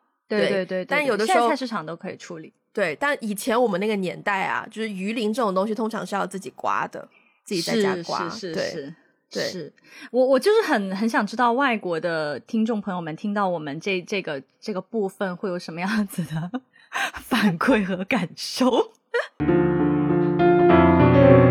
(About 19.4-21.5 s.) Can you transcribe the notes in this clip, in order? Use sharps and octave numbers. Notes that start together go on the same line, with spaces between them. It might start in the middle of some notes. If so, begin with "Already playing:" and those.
Already playing: D#2 D3
F3
D3
F3
F3 F4
F4
F2 E4
B2 D4
C#4
C4
B2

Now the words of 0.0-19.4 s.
对对对，但有的时候菜市场都可以处理。对，但以前我们那个年代啊，就是鱼鳞这种东西，通常是要自己刮的，自己在家刮。是是是。是我，我就是很很想知道外国的听众朋友们听到我们这这个这个部分会有什么样子的反馈和感受。